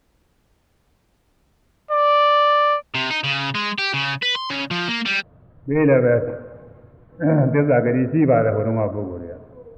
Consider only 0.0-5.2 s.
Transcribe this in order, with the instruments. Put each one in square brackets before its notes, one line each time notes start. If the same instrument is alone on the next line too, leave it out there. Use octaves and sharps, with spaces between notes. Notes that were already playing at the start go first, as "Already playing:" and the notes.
[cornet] D5
[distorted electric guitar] C3
D#4
C#3
G#3
G4
C#3
B4
C6
C#3
F3
A#3
G3